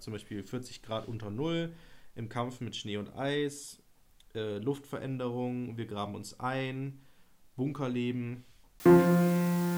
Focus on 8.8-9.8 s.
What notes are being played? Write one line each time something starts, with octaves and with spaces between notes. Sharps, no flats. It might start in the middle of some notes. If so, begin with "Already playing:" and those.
F3